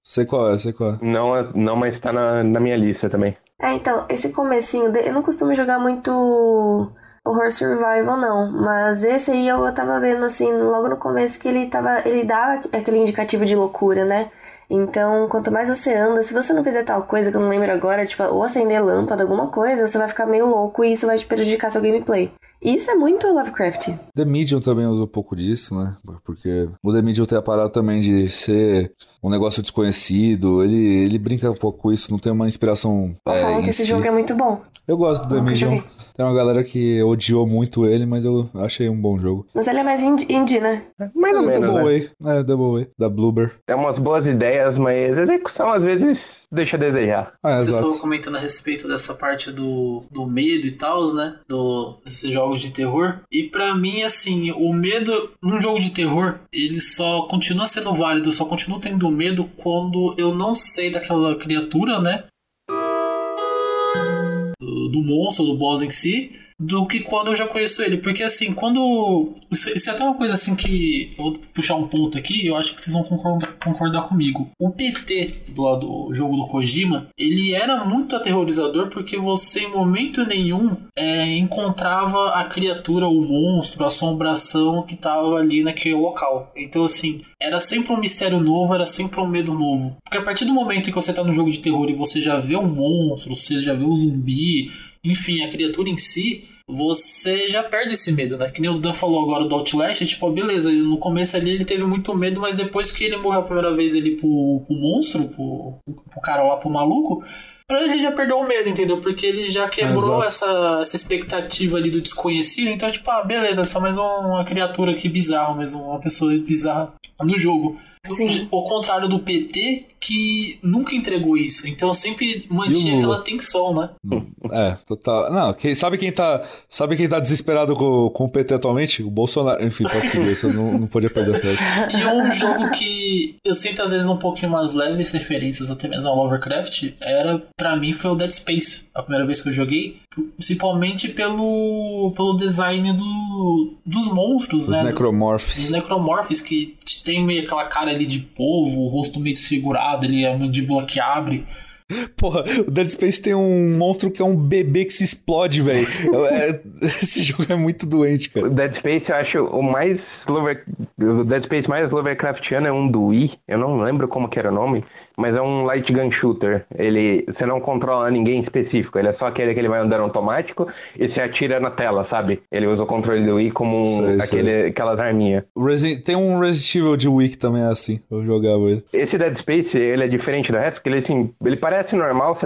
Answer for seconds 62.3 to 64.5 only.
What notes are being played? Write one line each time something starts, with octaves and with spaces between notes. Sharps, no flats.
E4 G4 A#4 D6 D#6
G#4 B4
F3 G6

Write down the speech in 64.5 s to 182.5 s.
Do, do monstro, do boss em si. Do que quando eu já conheço ele. Porque assim, quando. Isso, isso é até uma coisa assim que. Vou puxar um ponto aqui, eu acho que vocês vão concordar, concordar comigo. O PT do lado do jogo do Kojima, ele era muito aterrorizador porque você em momento nenhum é, encontrava a criatura, o monstro, a assombração que tava ali naquele local. Então, assim, era sempre um mistério novo, era sempre um medo novo. Porque a partir do momento em que você tá no jogo de terror e você já vê um monstro, você já vê um zumbi, enfim, a criatura em si, você já perde esse medo, né? Que nem o Dan falou agora do Outlast, tipo, beleza, no começo ali ele teve muito medo, mas depois que ele morreu a primeira vez ali pro, pro monstro, pro, pro cara lá, pro maluco, pra ele já perdeu o medo, entendeu? Porque ele já quebrou Exato. essa, essa expectativa ali do desconhecido, então, tipo, ah, beleza, é só mais um- uma criatura aqui bizarra mesmo, uma pessoa bizarra no jogo. Sim. O contrário do PT, que nunca entregou isso. Então sempre mantinha aquela tensão, né? É, total. Não, quem, sabe quem tá. Sabe quem tá desesperado com, com o PT atualmente? O Bolsonaro. Enfim, pode seguir, isso eu não, não podia perder a. E é um jogo que eu sinto às vezes um pouquinho mais leves referências, até mesmo ao Lovecraft, era, pra mim, foi o Dead Space, a primeira vez que eu joguei. Principalmente pelo, pelo design do, dos monstros, Os né? Do- necromorphs. Os necromorphs que tem meio aquela cara ali de polvo, o rosto meio desfigurado, ali, a mandíbula que abre. Porra, o Dead Space tem um monstro que é um bebê que se explode, velho. É- esse jogo é muito doente, O cara. Dead Space eu acho o mais Lover... o Dead Space mais Lovecraftiano é um do Wii, eu não lembro como que era o nome, mas é um light gun shooter. Ele você não controla ninguém específico, ele é só aquele que ele vai andando automático e se atira na tela, sabe? Ele usa o controle do Wii como um- Sei, aquele, aquelas arminhas. Tem um Resident Evil de Wii que também é assim. Eu jogava ele. Esse Dead Space, ele é diferente do resto, porque ele assim, ele parece normal, você